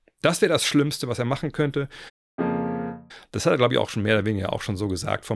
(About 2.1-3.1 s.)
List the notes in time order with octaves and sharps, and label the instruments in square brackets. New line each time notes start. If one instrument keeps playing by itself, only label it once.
[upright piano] F2 C#3 F3 A#3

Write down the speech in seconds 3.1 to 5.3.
Das hat er, glaube ich, auch schon mehr oder weniger auch schon so gesagt vor